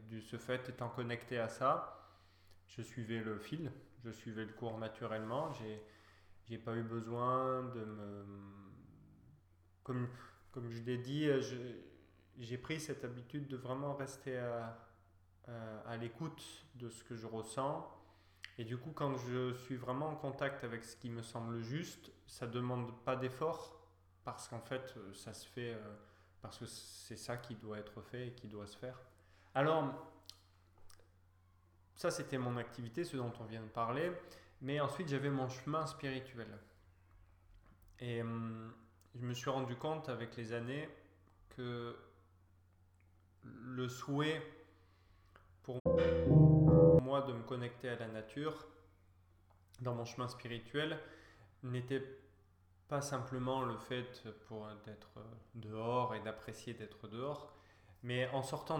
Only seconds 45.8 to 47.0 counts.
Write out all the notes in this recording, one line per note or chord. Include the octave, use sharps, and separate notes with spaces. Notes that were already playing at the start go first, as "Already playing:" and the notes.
E2 C5
C3 D#3
E2